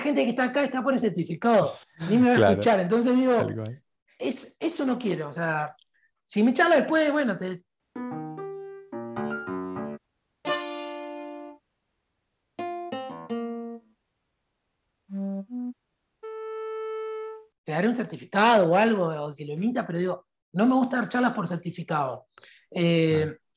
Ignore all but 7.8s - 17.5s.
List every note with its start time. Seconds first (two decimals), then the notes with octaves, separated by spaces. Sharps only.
7.96 B3
8.11 D#3
8.37 G4
8.92 A#2
9.16 D2
9.30 F6
9.47 F#2
9.76 D2
10.45 D4 F4 D5
12.59 F4
12.92 C4
13.09 E2
13.30 A#3
15.09 G3
15.49 B3
16.24 A4